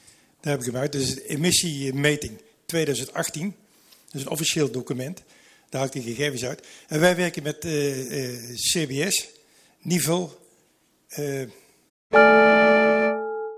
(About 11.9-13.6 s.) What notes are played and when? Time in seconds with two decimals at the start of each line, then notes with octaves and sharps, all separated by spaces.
12.14 A3 A4 D5 G#5 F6